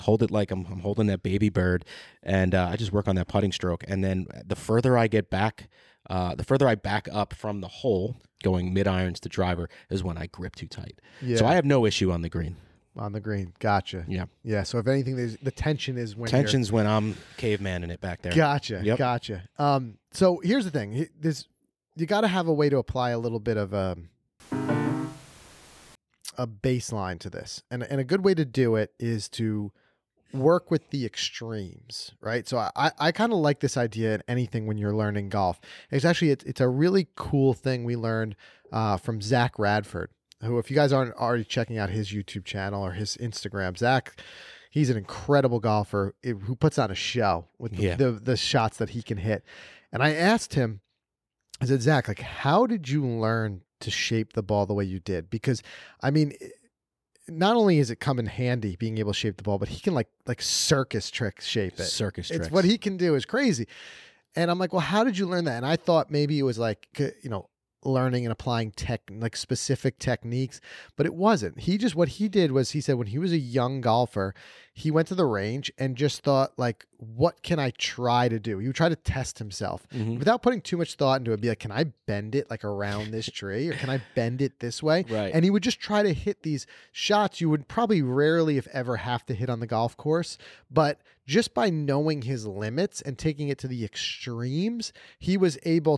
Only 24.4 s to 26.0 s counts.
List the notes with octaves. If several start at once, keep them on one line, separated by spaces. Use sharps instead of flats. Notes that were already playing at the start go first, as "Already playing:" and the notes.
G#2 C3
A#2 D3
C3 D#3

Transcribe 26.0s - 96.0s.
a baseline to this, and and a good way to do it is to work with the extremes, right? So I I kind of like this idea in anything when you're learning golf. It's actually it's, it's a really cool thing we learned uh, from Zach Radford. Who, if you guys aren't already checking out his YouTube channel or his Instagram, Zach, he's an incredible golfer who puts on a show with the, Yeah. the, the shots that he can hit. And I asked him, I said, Zach, like, how did you learn to shape the ball the way you did? Because, I mean, not only is it come in handy being able to shape the ball, but he can like like circus trick shape it. Circus It's tricks. what he can do is crazy. And I'm like, well, how did you learn that? And I thought maybe it was like, you know, learning and applying tech, like specific techniques, but it wasn't. He just, what he did was he said when he was a young golfer, he went to the range and just thought, like, what can I try to do? He would try to test himself Mhm. without putting too much thought into it. Be like, can I bend it like around this tree or can I bend it this way? Right. And he would just try to hit these shots you would probably rarely, if ever, have to hit on the golf course. But just by knowing his limits and taking it to the extremes, he was able